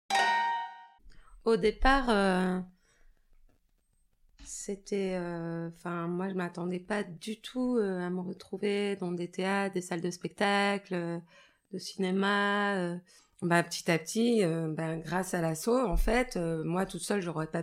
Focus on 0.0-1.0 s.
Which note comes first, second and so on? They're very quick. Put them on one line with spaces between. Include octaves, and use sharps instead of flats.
G5 A#5 F#5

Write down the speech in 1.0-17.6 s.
au départ, euh, c'était, euh, enfin, moi, je m'attendais pas du tout euh, à me retrouver dans des théâtres, des salles de spectacle, de cinéma. Bah, petit à petit, bah, grâce à l'assaut, en fait, moi toute seule, j'aurais pas